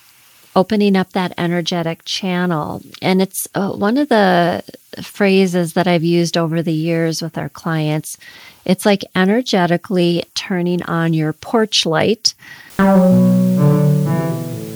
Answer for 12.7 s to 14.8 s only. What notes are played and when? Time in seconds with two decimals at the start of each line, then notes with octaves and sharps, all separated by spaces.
12.79 G3
12.95 F#3
13.11 B2
13.58 D3
14.06 B2 E3
14.18 C3
14.30 B2
14.53 A2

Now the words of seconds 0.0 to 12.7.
opening up that energetic channel. And it's uh, one of the phrases that I've used over the years with our clients. It's like energetically turning on your porch light,